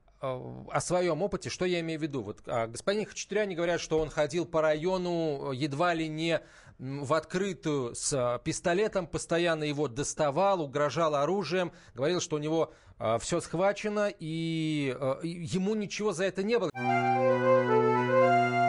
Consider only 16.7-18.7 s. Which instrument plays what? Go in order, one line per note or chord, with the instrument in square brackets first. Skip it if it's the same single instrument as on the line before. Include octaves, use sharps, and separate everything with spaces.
[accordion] B2 G5
F5
G5
C5
B4
C5
B4
A4
A4
B4
C5
F5